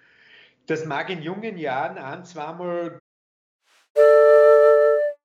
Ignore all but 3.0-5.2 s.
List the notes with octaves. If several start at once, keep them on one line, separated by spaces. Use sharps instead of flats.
A4 D5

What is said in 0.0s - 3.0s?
Das mag in jungen Jahren ein, zweimal